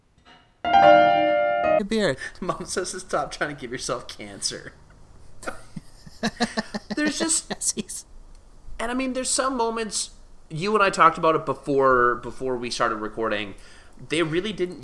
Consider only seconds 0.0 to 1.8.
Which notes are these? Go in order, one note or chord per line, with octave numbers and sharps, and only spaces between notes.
F5
G5
D5 F5
D#5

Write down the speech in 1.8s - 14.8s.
a beer. mom says to stop trying to give yourself cancer. there's just, Yes, and I mean, there's some moments. You and I talked about it before before we started recording. They really didn't